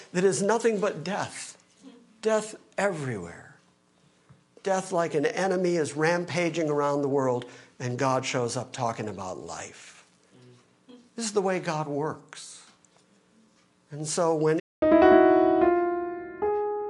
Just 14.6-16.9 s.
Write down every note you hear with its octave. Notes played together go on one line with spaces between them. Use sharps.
D#4
E4
F#4
E4
F4
G#4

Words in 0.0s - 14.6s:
that is nothing but death. Death everywhere. Death, like an enemy, is rampaging around the world, and God shows up talking about life. This is the way God works. And so, when